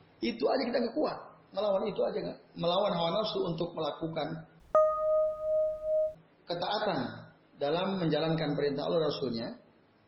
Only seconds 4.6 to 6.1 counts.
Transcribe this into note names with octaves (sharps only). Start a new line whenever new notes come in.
D#5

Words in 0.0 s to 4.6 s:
Itu aja kita nggak kuat, melawan itu aja nggak, melawan hawa nafsu untuk melakukan